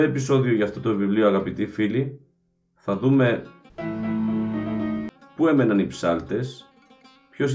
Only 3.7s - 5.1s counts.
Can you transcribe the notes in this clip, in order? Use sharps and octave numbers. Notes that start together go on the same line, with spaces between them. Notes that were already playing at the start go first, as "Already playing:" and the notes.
A2 E3 F#3 A3 E4
E3 E4
E3 E4
D#4
E4
D#4